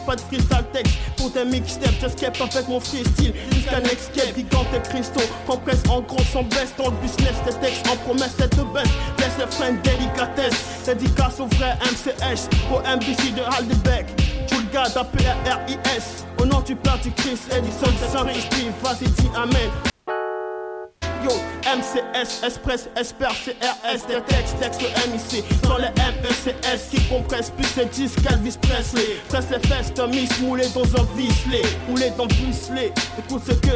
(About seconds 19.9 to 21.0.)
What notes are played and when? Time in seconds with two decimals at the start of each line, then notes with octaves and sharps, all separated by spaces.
20.08 F#4 A4 D#5 G#5 F#6